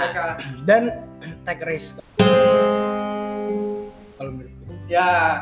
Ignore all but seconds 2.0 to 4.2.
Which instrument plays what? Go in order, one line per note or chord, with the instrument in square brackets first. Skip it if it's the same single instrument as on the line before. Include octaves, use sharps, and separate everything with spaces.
[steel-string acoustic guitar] G#3 [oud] C4 [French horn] G#4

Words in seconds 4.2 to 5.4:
kalau menurut gue ya